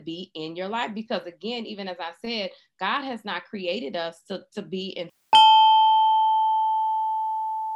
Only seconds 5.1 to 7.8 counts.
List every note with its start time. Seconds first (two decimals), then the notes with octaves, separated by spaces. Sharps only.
5.33 A5 G7